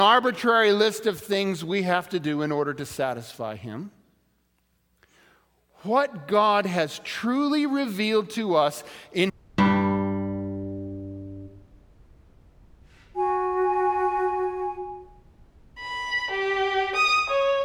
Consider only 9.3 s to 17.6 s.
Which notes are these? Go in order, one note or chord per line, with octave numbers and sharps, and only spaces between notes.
G2 G3
F#4 G#5
B5
G4
D#6
C#5